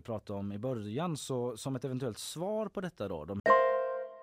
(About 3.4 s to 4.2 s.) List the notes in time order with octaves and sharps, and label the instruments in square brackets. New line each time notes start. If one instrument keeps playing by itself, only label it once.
[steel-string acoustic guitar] A#4 C5 F5 [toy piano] E5 C6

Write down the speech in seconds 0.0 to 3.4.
prata om i början så som ett eventuellt svar på detta då, de